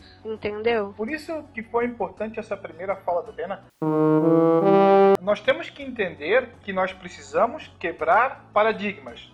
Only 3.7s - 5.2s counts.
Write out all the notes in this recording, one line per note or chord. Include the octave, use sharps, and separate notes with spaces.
D#3
E3
G3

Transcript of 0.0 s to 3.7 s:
entendeu? Por isso que foi importante essa primeira fala do Pena.